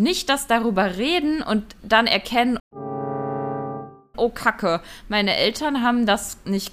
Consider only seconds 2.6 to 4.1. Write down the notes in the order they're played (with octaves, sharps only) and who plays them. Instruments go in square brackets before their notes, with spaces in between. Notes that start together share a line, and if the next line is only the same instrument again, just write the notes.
[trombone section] G#1 C#3 A3 G4